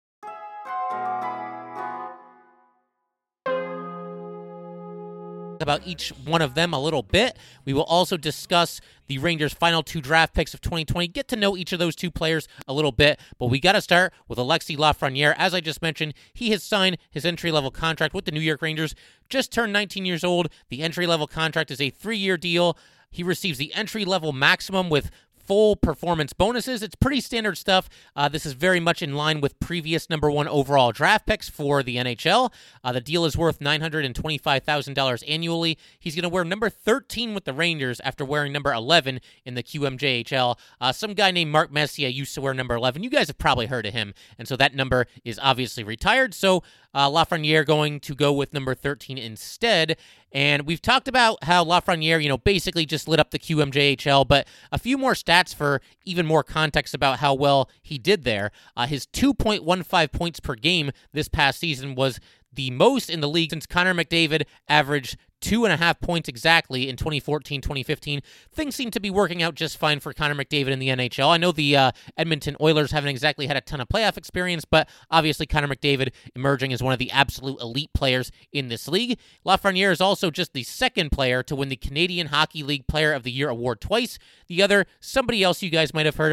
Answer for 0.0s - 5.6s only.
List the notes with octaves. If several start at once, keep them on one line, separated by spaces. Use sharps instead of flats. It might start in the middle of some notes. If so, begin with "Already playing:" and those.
G#4 E5
C5 F#5 C6
B2 G#3 A#4
D6
E4 G#4 B5 D6
F3 B3 F#4 G#4
F3 C4 G#4 C5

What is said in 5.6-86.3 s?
about each one of them a little bit. We will also discuss the Rangers' final two draft picks of 2020. Get to know each of those two players a little bit, but we got to start with Alexis Lafreniere. As I just mentioned, he has signed his entry level contract with the New York Rangers. Just turned 19 years old. The entry level contract is a three year deal. He receives the entry level maximum with full performance bonuses. It's pretty standard stuff. Uh, this is very much in line with previous number one overall draft picks for the NHL. Uh, the deal is worth $925,000 annually. He's going to wear number 13 with the Rangers after wearing number 11 in the QMJHL. Uh, some guy named Mark Messier used to wear number 11. You guys have probably heard of him. And so that number is obviously retired. So uh, Lafreniere going to go with number 13 instead. And we've talked about how Lafreniere, you know, basically just lit up the QMJHL, but a few more stats for even more context about how well he did there. Uh, his 2.15 points per game this past season was the most in the league since Connor McDavid averaged two and a half points exactly in 2014 2015. Things seem to be working out just fine for Connor McDavid in the NHL. I know the uh, Edmonton Oilers haven't exactly had a ton of playoff experience, but obviously Connor McDavid emerging as one of the absolute elite players in this league. Lafreniere is also just the second player to win the Canadian Hockey League Player of the Year award twice. The other, somebody else you guys might have heard